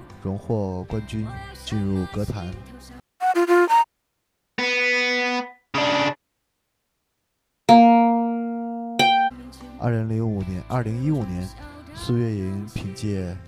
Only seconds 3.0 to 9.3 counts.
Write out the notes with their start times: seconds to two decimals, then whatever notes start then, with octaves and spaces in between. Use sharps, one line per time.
3.21 F#5
3.35 F4
3.48 F4
3.69 A#5
4.59 B3
5.75 C#3 D4
7.69 A#3
8.99 G5